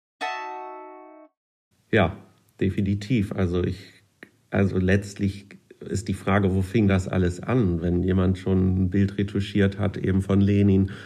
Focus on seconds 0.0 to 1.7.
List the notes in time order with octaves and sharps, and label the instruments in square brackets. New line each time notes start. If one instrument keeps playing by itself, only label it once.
[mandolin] D#4 F#4 E5 A5